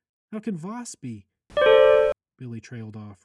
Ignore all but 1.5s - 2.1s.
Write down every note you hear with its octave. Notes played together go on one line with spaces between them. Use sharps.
A4 C5 D5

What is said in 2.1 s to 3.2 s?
Billy trailed off,